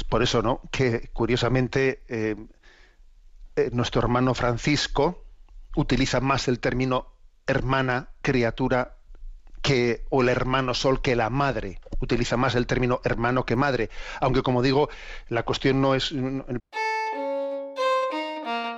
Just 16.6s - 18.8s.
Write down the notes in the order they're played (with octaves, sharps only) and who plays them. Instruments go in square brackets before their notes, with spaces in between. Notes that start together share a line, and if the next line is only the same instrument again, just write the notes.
[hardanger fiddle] A4
C#4
C5
D#4
A#3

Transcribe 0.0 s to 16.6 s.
por eso, ¿no? Que curiosamente eh, eh, nuestro hermano Francisco utiliza más el término hermana, criatura, que, o el hermano sol que la madre. Utiliza más el término hermano que madre. Aunque, como digo, la cuestión no es. El